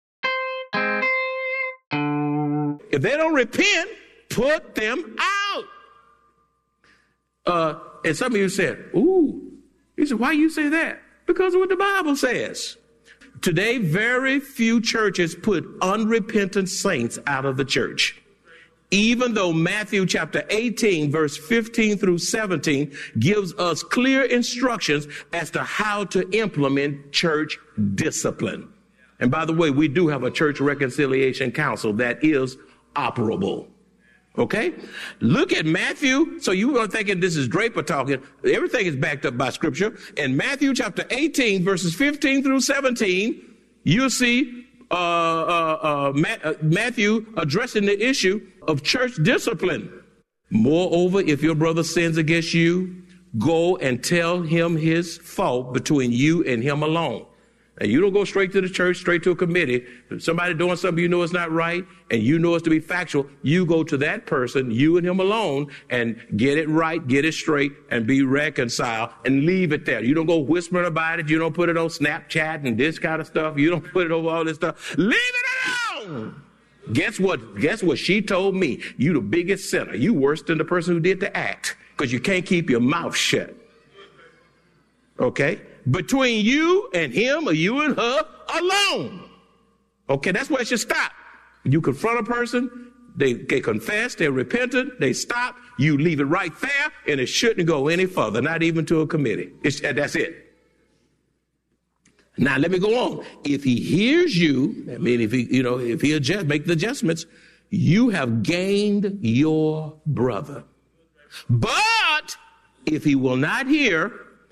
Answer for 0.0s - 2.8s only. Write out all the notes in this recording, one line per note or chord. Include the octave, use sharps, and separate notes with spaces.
C5
G#3 C4
C5
D3